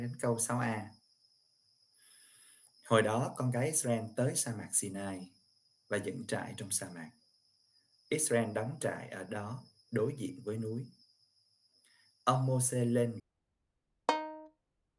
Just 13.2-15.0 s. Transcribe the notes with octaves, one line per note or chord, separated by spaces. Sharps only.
D#4